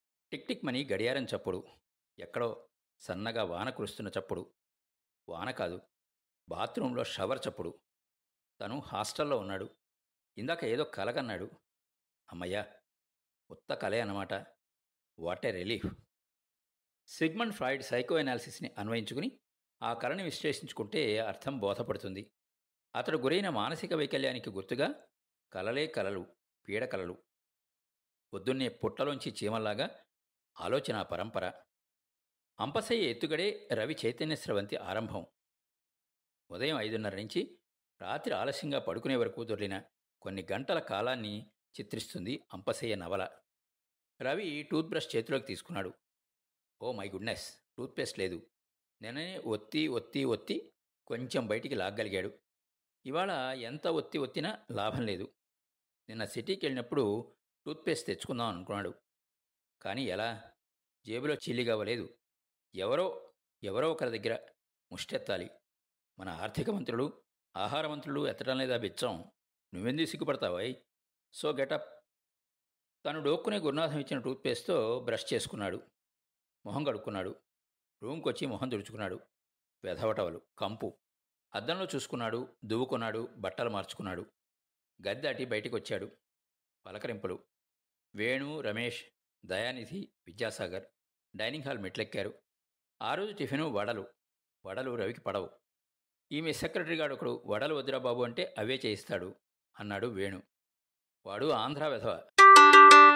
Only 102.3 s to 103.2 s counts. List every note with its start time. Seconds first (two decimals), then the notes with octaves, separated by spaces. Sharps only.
102.38 G4
102.56 D4
102.73 G4
102.91 D4